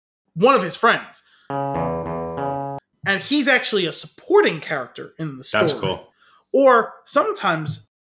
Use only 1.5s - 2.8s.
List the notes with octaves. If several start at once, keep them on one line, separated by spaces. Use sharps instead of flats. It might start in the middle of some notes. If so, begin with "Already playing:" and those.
Already playing: C#3
E2
E2
C#3